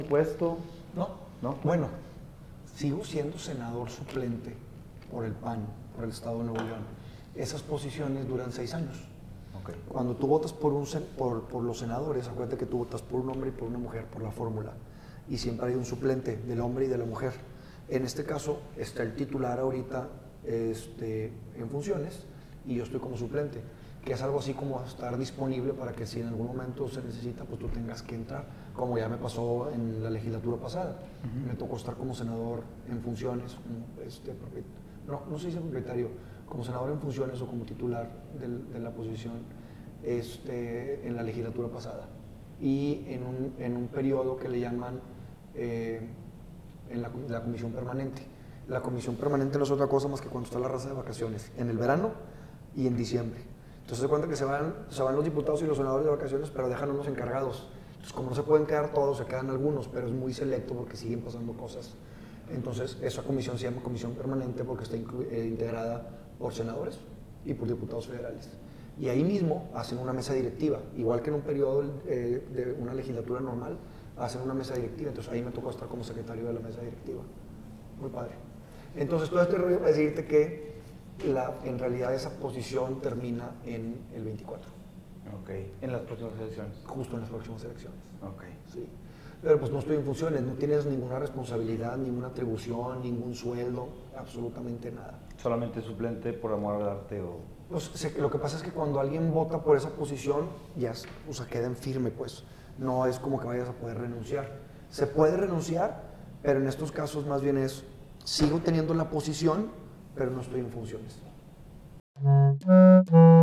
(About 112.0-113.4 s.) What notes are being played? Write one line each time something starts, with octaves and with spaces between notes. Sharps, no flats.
C#3
F#3
E3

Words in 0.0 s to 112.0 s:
puesto? No. ¿No? Bueno, sigo siendo senador suplente por el PAN, por el Estado de Nuevo León. Esas posiciones duran seis años. Ok. Cuando tú votas por, un, sen- por, por los senadores, acuérdate que tú votas por un hombre y por una mujer, por la fórmula. Y siempre hay un suplente del hombre y de la mujer. En este caso está el titular ahorita este, en funciones y yo estoy como suplente, que es algo así como estar disponible para que si en algún momento se necesita, pues tú tengas que entrar, como ya me pasó en la legislatura pasada. Me tocó estar como senador en funciones, como este, no, no sé si propietario, como senador en funciones o como titular de la posición este, en la legislatura pasada. Y en un, en un periodo que le llaman eh, en la, la comisión permanente. La comisión permanente no es otra cosa más que cuando está la raza de vacaciones, en el verano y en diciembre. Entonces se cuenta que se van, se van los diputados y los senadores de vacaciones, pero dejan unos encargados. Entonces como no se pueden quedar todos, se quedan algunos, pero es muy selecto porque siguen pasando cosas. Entonces esa comisión se llama comisión permanente porque está eh, integrada por senadores y por diputados federales. Y ahí mismo hacen una mesa directiva, igual que en un periodo eh, de una legislatura normal, hacen una mesa directiva. Entonces ahí me tocó estar como secretario de la mesa directiva. Muy padre. Entonces todo rollo para decirte que la, en realidad esa posición termina en el 24, Ok. En las próximas elecciones. justo en las próximas elecciones. Ok. Sí. Pero pues no estoy en funciones, no tienes ninguna responsabilidad, ninguna atribución, ningún sueldo, absolutamente nada. Solamente suplente por amor al arte o... Pues, se- lo que pasa es que cuando alguien vota por esa posición, ya o sea, queda en firme, pues. No es como que vayas a poder renunciar. Se puede renunciar, pero en estos casos más bien es, sigo teniendo la posición, pero no estoy en funciones.